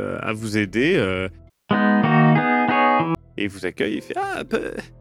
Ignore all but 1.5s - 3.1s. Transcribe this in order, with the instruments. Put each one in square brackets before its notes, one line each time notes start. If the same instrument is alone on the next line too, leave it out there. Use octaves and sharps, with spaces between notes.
[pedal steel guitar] G#3 B3 D#4
D#3 A#3 D#4 F#4
B3 D#4 G#4
B3 D#4 G#4 C#5
E3